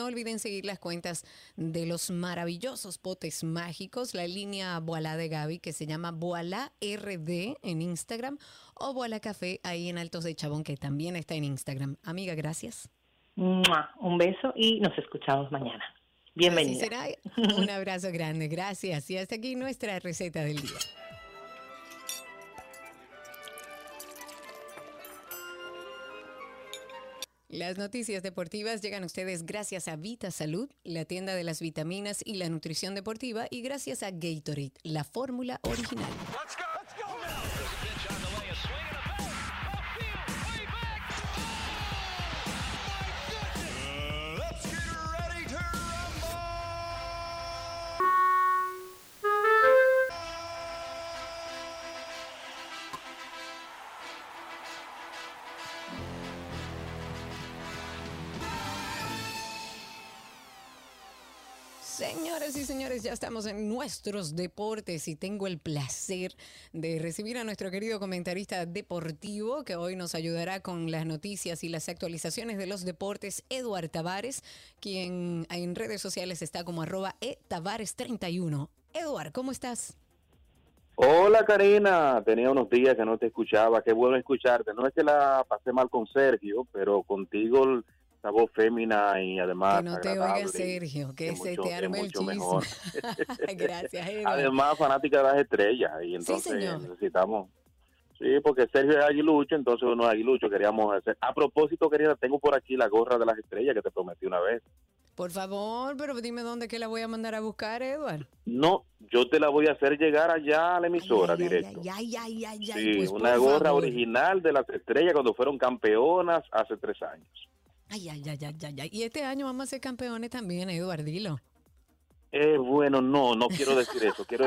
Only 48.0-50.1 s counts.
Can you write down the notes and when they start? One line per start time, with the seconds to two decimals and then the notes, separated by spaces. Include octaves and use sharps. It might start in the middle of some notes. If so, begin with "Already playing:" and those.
Already playing: F#4
49.24 G#4
49.44 A4
49.63 C5
49.84 C5